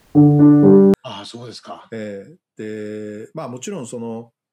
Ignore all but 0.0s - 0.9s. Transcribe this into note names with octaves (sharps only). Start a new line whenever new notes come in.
D3
D4
G3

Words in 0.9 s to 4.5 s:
ああ、そうですか。えー、で、まあもちろんその